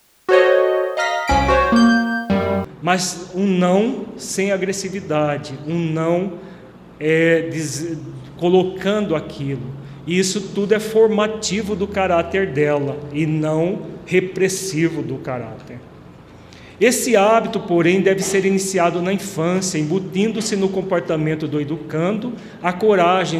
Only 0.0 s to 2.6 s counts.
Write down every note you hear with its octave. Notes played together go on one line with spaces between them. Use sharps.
F#4 A4 C5 C#5 D#5
D#5 F5 A#5 F6 A#6 B6
C2 F3 C#4 B6 D7
F#4 C5 C#5
A#3 G6
F#2 G3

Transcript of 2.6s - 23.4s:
mas um não sem agressividade, um não é, diz, colocando aquilo. E isso tudo é formativo do caráter dela e não repressivo do caráter. Esse hábito, porém, deve ser iniciado na infância, embutindo-se no comportamento do educando a coragem